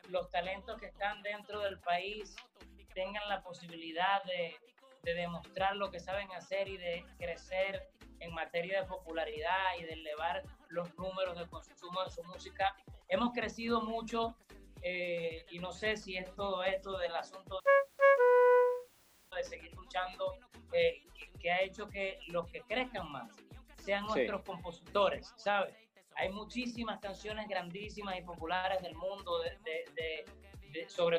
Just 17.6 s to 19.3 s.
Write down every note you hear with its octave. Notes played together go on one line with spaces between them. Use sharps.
C#5
C#5
B4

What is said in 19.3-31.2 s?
de seguir luchando eh, que, ha hecho que los que crezcan más sean nuestros compositores, ¿sabes? Hay muchísimas canciones grandísimas y populares del mundo, de, sobre